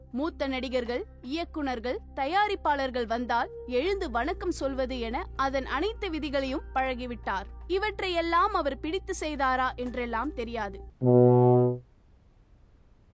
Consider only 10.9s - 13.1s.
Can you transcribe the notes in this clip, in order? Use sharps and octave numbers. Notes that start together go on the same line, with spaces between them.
B2